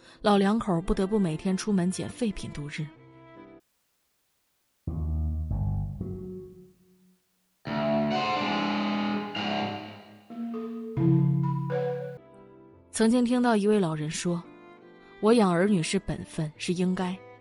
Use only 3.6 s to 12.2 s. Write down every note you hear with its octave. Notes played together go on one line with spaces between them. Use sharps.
D#2
G1
F#3
D2
C5 F#5
G#3 D4
G#2 F5
A#3
A4
C#3 F3 E4
B5
B4 C#5 F#5